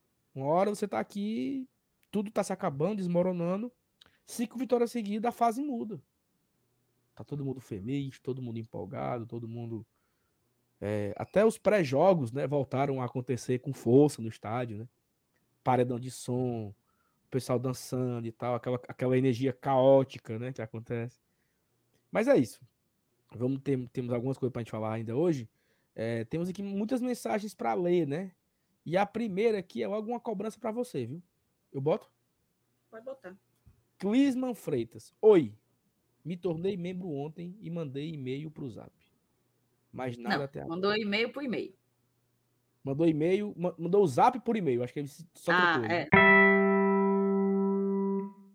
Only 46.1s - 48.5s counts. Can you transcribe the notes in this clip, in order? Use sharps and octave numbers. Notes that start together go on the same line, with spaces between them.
G3 E5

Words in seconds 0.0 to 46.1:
Uma hora você está aqui, tudo está se acabando, desmoronando. Cinco vitórias seguidas, a fase muda. Tá todo mundo feliz, todo mundo empolgado, todo mundo. É, até os pré-jogos, né, voltaram a acontecer com força no estádio, né? Paredão de som, o pessoal dançando e tal, aquela, aquela energia caótica, né, que acontece. Mas é isso. Vamos ter temos algumas coisas para a gente falar ainda hoje. É, temos aqui muitas mensagens para ler, né? E a primeira aqui é logo uma cobrança para você, viu? Eu boto? Pode botar. Clisman Freitas. Oi. Me tornei membro ontem e mandei e-mail para o Zap. Mas nada Não, até agora. Mandou e-mail por e-mail. Mandou e-mail, mandou o Zap por e-mail. Acho que ele só Ah, trocou, é, né?